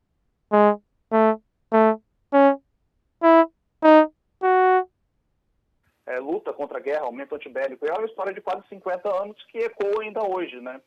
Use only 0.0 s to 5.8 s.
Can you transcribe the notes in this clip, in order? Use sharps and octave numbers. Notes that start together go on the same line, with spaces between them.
G#3
A3
A3
C#4
E4
D#4
F#4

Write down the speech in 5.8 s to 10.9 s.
é, luta contra a guerra, aumento antibélico. E é uma história de quase 50 anos que ecoa ainda hoje, né?